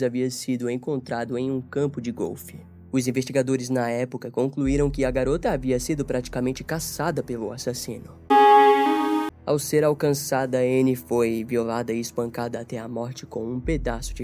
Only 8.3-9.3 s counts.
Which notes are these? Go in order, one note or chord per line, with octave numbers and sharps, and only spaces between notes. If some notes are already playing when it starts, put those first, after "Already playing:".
Already playing: C#4 G#4
D#4